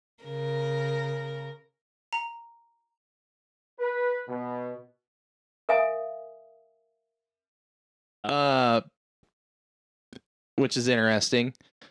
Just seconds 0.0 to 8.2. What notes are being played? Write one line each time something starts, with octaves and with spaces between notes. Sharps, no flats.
C#3 A#4
A#5
B4
B2
A#4 E5 F5 G#5 D#6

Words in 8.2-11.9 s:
uh, which is interesting.